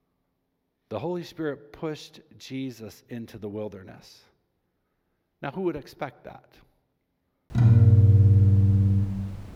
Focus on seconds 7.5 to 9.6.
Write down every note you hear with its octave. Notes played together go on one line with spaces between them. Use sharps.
G2 A#2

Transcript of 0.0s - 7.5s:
The Holy Spirit pushed Jesus into the wilderness. Now, who would expect that?